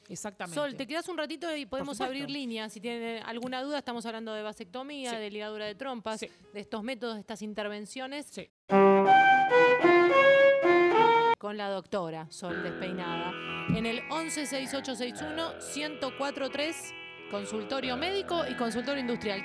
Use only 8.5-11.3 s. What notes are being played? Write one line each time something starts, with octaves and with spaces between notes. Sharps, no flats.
G3
G5
B4
F4
C#5
F4
A#4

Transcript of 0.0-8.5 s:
Exactamente. Sol, te quedas un ratito y podemos abrir líneas. Si tienen alguna duda, estamos hablando de vasectomía, Sí. de ligadura de trompas, Sí. de estos métodos, de estas intervenciones Sí.